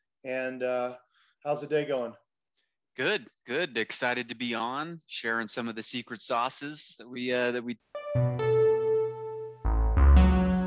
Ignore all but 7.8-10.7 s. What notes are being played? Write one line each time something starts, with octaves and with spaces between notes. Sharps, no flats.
D5
B2
A4
A1
C#2
F#3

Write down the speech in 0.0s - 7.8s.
And uh, how's the day going? Good, good. Excited to be on, sharing some of the secret sauces that we uh, that we